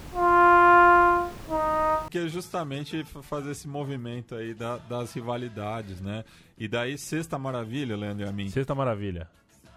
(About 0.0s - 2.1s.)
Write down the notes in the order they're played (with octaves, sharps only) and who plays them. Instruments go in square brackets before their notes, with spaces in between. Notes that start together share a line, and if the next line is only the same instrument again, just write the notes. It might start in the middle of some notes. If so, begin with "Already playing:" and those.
[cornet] F4
D#4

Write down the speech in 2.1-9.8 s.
Porque justamente fazer esse movimento aí da- das rivalidades, né? E daí, Sexta Maravilha, Leandro e a mim. Sexta Maravilha.